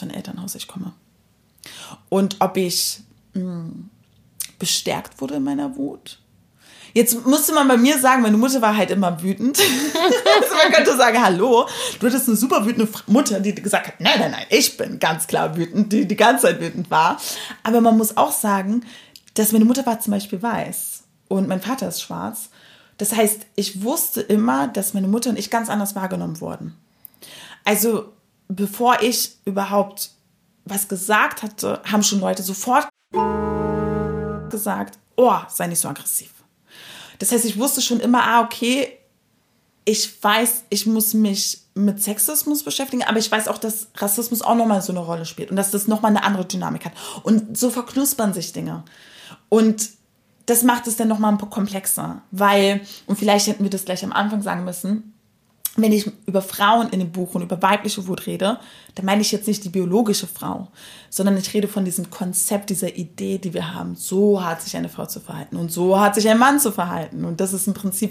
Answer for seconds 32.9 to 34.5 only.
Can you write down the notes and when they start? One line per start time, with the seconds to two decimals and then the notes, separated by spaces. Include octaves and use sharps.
33.14 D#2 G#3 F#4 A4 A5 B5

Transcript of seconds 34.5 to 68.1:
gesagt, oh, sei nicht so aggressiv. Das heißt, ich wusste schon immer, ah, okay, ich weiß, ich muss mich mit Sexismus beschäftigen, aber ich weiß auch, dass Rassismus auch nochmal so eine Rolle spielt und dass das nochmal eine andere Dynamik hat. Und so verknuspern sich Dinge. Und das macht es dann nochmal ein paar komplexer, weil, und vielleicht hätten wir das gleich am Anfang sagen müssen, wenn ich über Frauen in dem Buch und über weibliche Wut rede, dann meine ich jetzt nicht die biologische Frau, sondern ich rede von diesem Konzept, dieser Idee, die wir haben. So hat sich eine Frau zu verhalten und so hat sich ein Mann zu verhalten. Und das ist ein Prinzip,